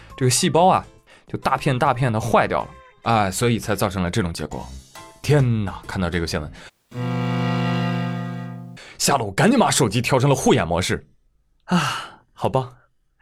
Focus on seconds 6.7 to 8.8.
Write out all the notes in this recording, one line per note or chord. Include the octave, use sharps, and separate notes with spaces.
B2 F3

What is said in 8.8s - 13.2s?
吓得我赶紧把手机调成了护眼模式。啊，好棒，